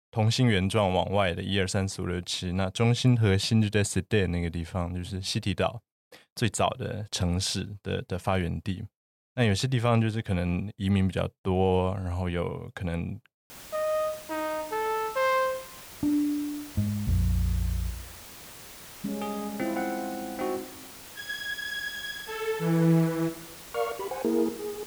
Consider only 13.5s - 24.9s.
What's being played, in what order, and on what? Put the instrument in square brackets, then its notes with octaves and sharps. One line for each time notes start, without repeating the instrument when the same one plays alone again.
[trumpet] D#5
D#4
A4
C5
[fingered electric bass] D4
G#2
A#1 F2
[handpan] G3 G#3 C#4
[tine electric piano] G#4
[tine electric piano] C4 [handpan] E4 F4
[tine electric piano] C4 F#5
C4 D#4 F#4
[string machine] G#6
A4
E3
[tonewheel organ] A#4 D5 F5 C#6 F6
G4 B5
C5 F#5 G#5
A#3 E4 G#4 A#4
G#4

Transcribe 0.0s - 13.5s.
同心圆状往外的，一二三四五六七，那中心核心就在 Cité 那个地方，就是西堤岛 最早的城市的的发源地。那有些地方就是可能移民比较多，然后有可能